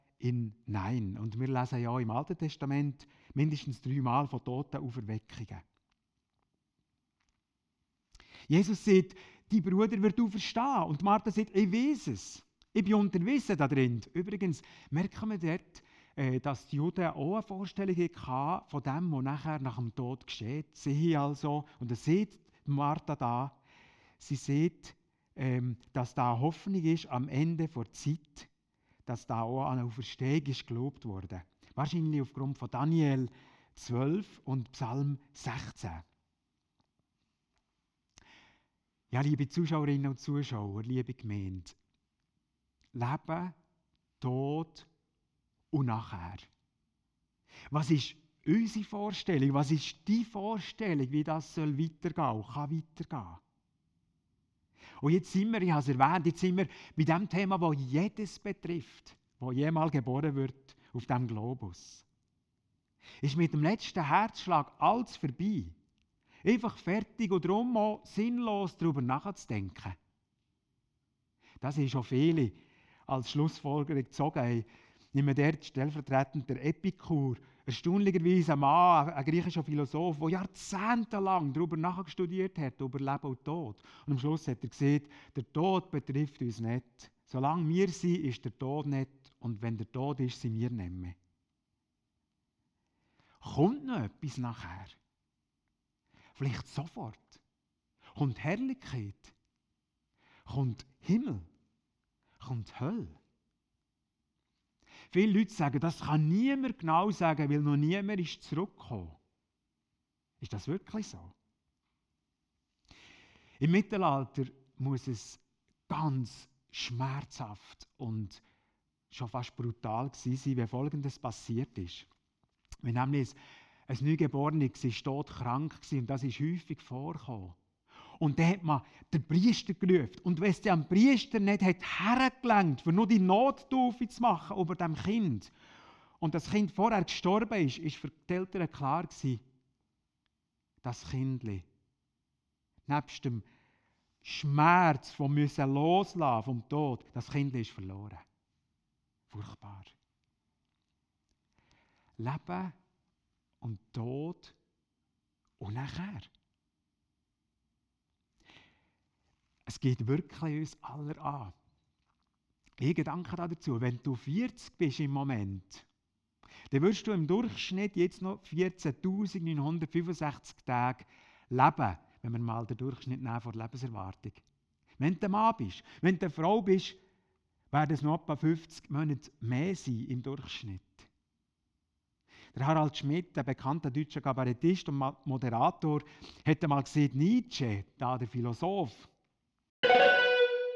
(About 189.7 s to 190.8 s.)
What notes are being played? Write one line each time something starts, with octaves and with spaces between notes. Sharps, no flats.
B4
F#5
B4
C#5
B4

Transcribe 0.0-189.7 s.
in Nein. Und wir lesen ja im Alten Testament mindestens dreimal von Totenauferweckungen. Jesus sagt, die Bruder wird du verstehen. Und Martha sagt, ich weiß es. Ich bin unterwiesen da drin. Übrigens merken wir dort, äh, dass die Juden auch eine Vorstellung hatten von dem, was nachher nach dem Tod geschieht. Sie also, und er sieht Martha da, sie sieht, ähm, dass da Hoffnung ist am Ende der Zeit, dass da auch an eine Auferstehung ist gelobt wurde. Wahrscheinlich aufgrund von Daniel 12 und Psalm 16. Ja, liebe Zuschauerinnen und Zuschauer, liebe Gemeinde, Leben, Tod und nachher. Was ist unsere Vorstellung? Was ist die Vorstellung, wie das soll weitergehen und kann weitergehen? Und jetzt sind wir, ich habe es erwähnt, jetzt sind wir bei dem Thema, das jedes betrifft, das jemals geboren wird auf dem Globus. Ist mit dem letzten Herzschlag alles vorbei. Einfach fertig und darum auch sinnlos darüber nachzudenken. Das ist schon viele als Schlussfolgerung gezogen haben. Wir dort stellvertretend der Epikur, erstaunlicherweise ein Mann, ein griechischer Philosoph, der jahrzehntelang darüber nachgestudiert hat, über Leben und Tod. Und am Schluss hat er gesagt, der Tod betrifft uns nicht. Solange wir sind, ist der Tod nicht. Und wenn der Tod ist, sind wir nicht mehr. Kommt noch etwas nachher? Vielleicht sofort. Kommt Herrlichkeit? Kommt Himmel? Kommt Hölle? Viele Leute sagen, das kann niemand genau sagen, weil noch niemand ist zurückgekommen. Ist das wirklich so? Im Mittelalter muss es ganz schmerzhaft und schon fast brutal gewesen sein, wie Folgendes passiert ist. Wenn nämlich ein Neugeborenes ist tot krank und das ist häufig vorgekommen. Und dann hat man den Priester gerufen. Und wenn es den Priester nicht hat hergelenkt, nur die Nottaufe zu machen über dem Kind, und das Kind vorher gestorben ist, ist für die Eltern klar gewesen, das Kind, nebst dem Schmerz vom müssen loslassen vom Tod, das Kind ist verloren. Furchtbar. Leben und Tod und nachher. Es geht wirklich uns alle an. Ich Gedanke dazu, wenn du 40 bist im Moment, dann wirst du im Durchschnitt jetzt noch 14.965 Tage leben, wenn wir mal den Durchschnitt nehmen von der Lebenserwartung. Wenn du ein Mann bist, wenn du eine Frau bist, werden es noch etwa 50 Monate mehr sein im Durchschnitt. Der Harald Schmidt, der bekannte deutsche Kabarettist und Moderator, hat einmal gesehen, Nietzsche, der Philosoph,